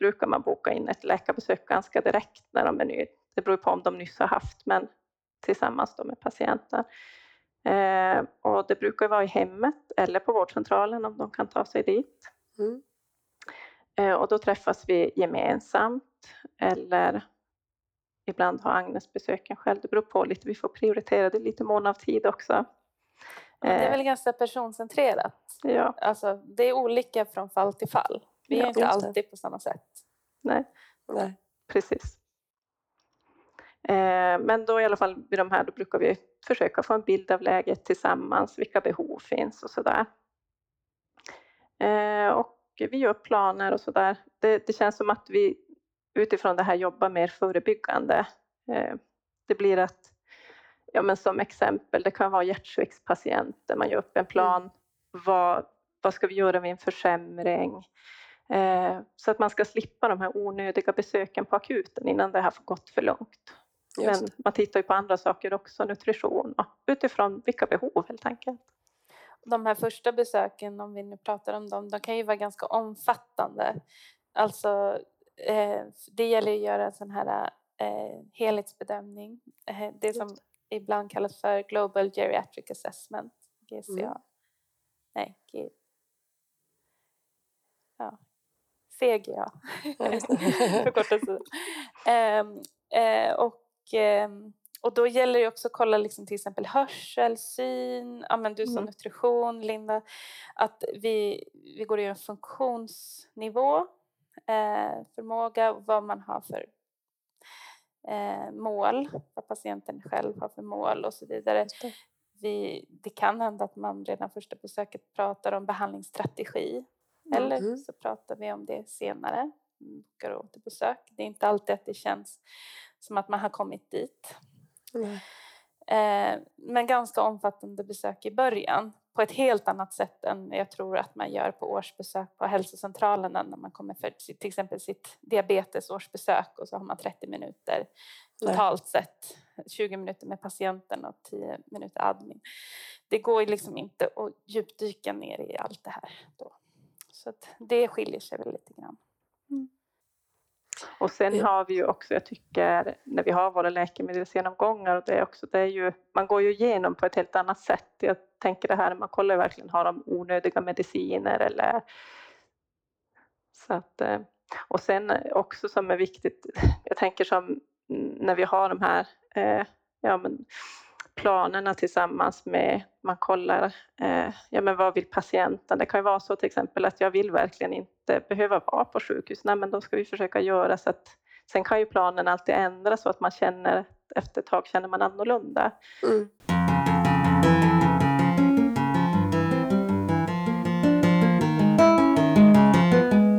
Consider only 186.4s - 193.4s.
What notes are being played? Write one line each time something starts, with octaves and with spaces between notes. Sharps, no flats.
F2
C#3
F2
C#3
F2
E3
F2
C#3
C#3
F3
C#4
A#3
C#3
F3
G2
E3
C4
G3
G2
E3
F3
A#3
F3
D4
F3
A#3
D#3
G#3
E4
C#4
D#3
G#3
C#3
F3
B3
G#3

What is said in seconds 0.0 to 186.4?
brukar man boka in ett läkarbesök ganska direkt när de är ny. Det beror på om de nyss har haft, men tillsammans då med patienten. Eh, och det brukar vara i hemmet eller på vårdcentralen om de kan ta sig dit. Mm. Eh, Och då träffas vi gemensamt eller ibland har Agnes besöken själv. Det beror på lite, vi får prioritera det lite mån av tid också. Men det är Eh, väl ganska personcentrerat. Ja, Alltså, det är olika från fall till fall. Vi är Ja, inte just det. alltid på samma sätt. nej, Nej. precis. Eh, Men då i alla fall vid de här, då brukar vi försöka få en bild av läget tillsammans, vilka behov finns och sådär. Eh, Och vi gör planer och sådär. Det, det känns som att vi utifrån det här jobbar mer förebyggande. Eh, Det blir att, ja men som exempel, det kan vara hjärtsviktspatienter, man gör upp en plan. Vad, vad ska vi göra vid en försämring? Så att man ska slippa de här onödiga besöken på akuten innan det har gått för långt. Men man tittar ju på andra saker också, nutrition och utifrån vilka behov helt enkelt. De här första besöken, om vi nu pratar om dem, de kan ju vara ganska omfattande. Alltså, eh, det gäller att göra en sån här eh, helhetsbedömning. Eh, det som ibland kallas för Global Geriatric Assessment, GCA. Mm. Nej, G... Ja. CGA. Förkortelse. Ehm, eh, och, ehm, och då gäller det också att kolla liksom till exempel hörsel, syn, ja, men du som Mm. nutrition, Linda, att vi, vi går igenom funktionsnivå, eh, förmåga, vad man har för eh, mål, vad patienten själv har för mål och så vidare. Vi, det kan hända att man redan första besöket pratar om behandlingsstrategi. Eller Mhm. så pratar vi om det senare, bokar återbesök. Det är inte alltid att det känns som att man har kommit dit. Eh, men ganska omfattande besök i början. På ett helt annat sätt än jag tror att man gör på årsbesök på hälsocentralerna när man kommer för till exempel sitt diabetesårsbesök och så har man 30 minuter totalt sett. 20 minuter med patienten och 10 minuter admin. Det går liksom inte att djupdyka ner i allt det här då. Så det skiljer sig väl lite grann. Och sen Ja. har vi ju också, jag tycker, när vi har våra läkemedelsgenomgångar, och det är också, det är ju, man går ju igenom på ett helt annat sätt. Jag tänker det här, man kollar verkligen, har de onödiga mediciner eller så att, eh, och sen också som är viktigt, jag tänker som när vi har de här eh, ja, men planerna tillsammans med, man kollar, eh, ja men vad vill patienten? Det kan ju vara så till exempel att jag vill verkligen inte behöva vara på sjukhus. Nej men då ska vi försöka göra så att, sen kan ju planen alltid ändras så att man känner, efter ett tag känner man annorlunda. Mm.